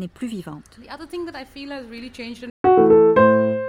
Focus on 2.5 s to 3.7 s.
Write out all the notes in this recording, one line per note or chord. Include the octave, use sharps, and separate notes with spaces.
F#4
E3 A3
A4
A2 C5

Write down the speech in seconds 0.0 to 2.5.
n'est plus vivante.